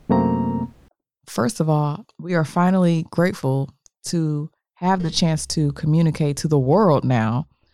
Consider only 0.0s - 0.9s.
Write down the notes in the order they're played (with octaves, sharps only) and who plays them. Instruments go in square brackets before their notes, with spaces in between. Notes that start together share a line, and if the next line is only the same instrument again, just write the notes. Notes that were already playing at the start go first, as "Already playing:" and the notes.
[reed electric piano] F#2 C3 A3 A#3 C4 A#5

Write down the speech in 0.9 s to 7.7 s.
First of all, we are finally grateful to have the chance to communicate to the world now